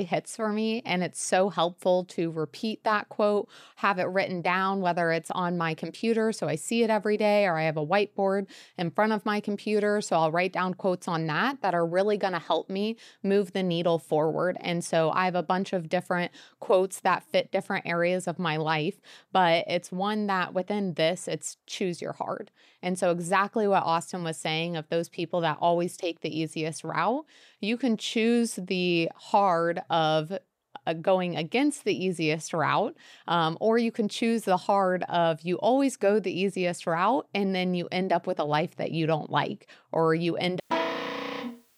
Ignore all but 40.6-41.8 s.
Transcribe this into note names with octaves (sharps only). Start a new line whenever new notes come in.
B3 C#4 E4 A#4